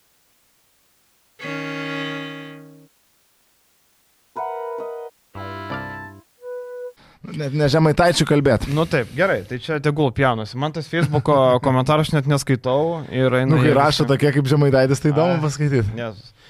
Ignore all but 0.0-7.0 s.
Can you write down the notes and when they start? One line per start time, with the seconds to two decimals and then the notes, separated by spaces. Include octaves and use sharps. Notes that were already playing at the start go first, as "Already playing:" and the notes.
1.40 D#3 C#4
4.36 A#4 B4 E5 F#5
4.78 B4 D#5
5.35 G2 E4 F4
5.70 C2 D5 F5 A5
6.39 B4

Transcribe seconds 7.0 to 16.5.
Net nežemaitaičių kalbėti. Nu taip, gerai, tai čia tegul pjaunusi. Man tas Facebook'o komentaras aš net neskaitau ir eina. Nu, kai rašo tokie kaip žemaitaitis, tai įdomu paskaityti. Yes.